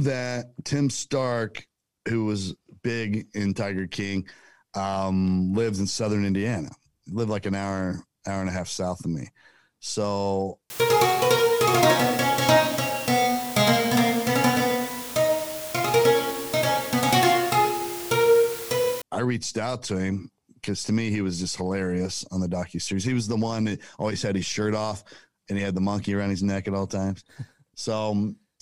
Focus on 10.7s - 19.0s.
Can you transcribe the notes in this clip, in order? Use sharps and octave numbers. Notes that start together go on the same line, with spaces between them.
A#4
G#4
F#4
B4
A#4
G#4
F#4
F4
D#4
C#4
B3
C#4
C#4
D#4
C#4
B3
G#3
A#3
B3
A#3
B3
C#4
B3
B3
D#4
F4
G#4
A#4
C#4
D#4
C#4
B3
C#4
F#4
F4
G#4
A#4
B4